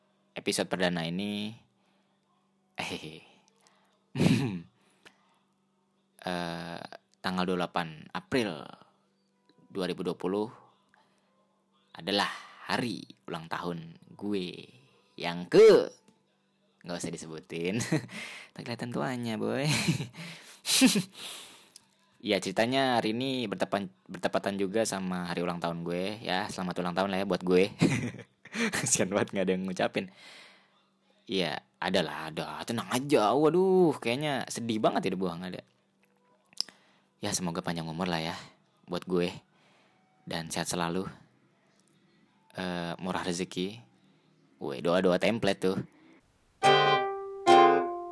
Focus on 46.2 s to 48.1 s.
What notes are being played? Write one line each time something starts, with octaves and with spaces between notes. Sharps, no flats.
D3 G#3 C4 G4
D3 G#3 C4 F4